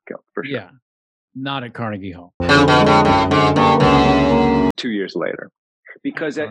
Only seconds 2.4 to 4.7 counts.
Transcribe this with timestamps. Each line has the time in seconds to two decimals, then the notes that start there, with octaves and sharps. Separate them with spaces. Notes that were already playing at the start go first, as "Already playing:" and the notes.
Already playing: F2
2.49 C#3
2.55 D3
2.68 B2
2.80 G#3
2.86 A2
3.05 F#2 A2
3.30 G#2 D3
3.56 G2 A#3
3.80 C#2 F#2
4.06 C#3
4.30 A#3